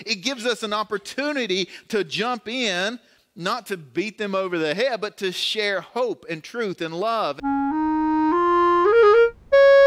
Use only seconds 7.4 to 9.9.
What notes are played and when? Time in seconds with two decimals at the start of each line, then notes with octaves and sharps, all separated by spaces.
7.42 C#4
7.72 D#4
8.32 F4
8.86 G#4
8.93 A#4
9.03 G#4
9.14 A#4
9.53 C#5